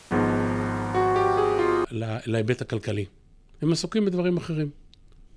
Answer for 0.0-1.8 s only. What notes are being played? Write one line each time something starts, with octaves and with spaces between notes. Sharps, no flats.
G#1 G#2 F3 G#3 B3
F#4
G4
G#4
F4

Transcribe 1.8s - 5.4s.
להיבט הכלכלי. הם עסוקים בדברים אחרים.